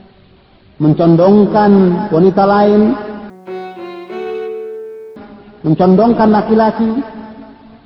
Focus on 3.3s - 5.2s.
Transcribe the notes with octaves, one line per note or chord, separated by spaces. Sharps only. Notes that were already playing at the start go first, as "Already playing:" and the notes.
Already playing: F#3
F#3 F#4
F#3 F4
A3 F#4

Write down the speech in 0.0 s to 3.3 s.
mencondongkan wanita lain,